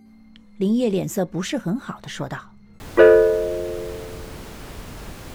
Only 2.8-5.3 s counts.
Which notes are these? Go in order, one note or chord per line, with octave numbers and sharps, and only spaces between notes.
F4 A4 C5 D#5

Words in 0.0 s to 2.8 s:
林业脸色不是很好的说道